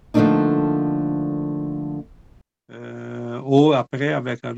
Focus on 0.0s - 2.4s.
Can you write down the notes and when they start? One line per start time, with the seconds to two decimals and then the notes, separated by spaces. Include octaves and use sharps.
0.14 D3 F3 A3 A#3 D4 D#4